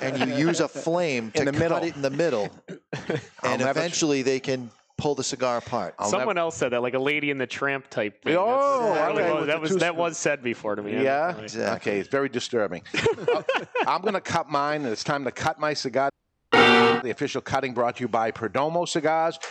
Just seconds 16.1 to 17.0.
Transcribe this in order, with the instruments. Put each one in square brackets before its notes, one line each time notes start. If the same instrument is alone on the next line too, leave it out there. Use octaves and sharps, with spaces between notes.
[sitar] A#2 G4 [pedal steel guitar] A#4 F#5 E6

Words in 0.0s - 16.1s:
and you use a flame to In the cut middle. it in the middle, and eventually they can pull the cigar apart. I'll Someone never- else said that, like a lady in the tramp type thing. Oh, That's- okay, that with was, the that was two that was said before to me. Yeah. Exactly. Okay, it's very disturbing. I'm going to cut mine, and it's time to cut my cigar.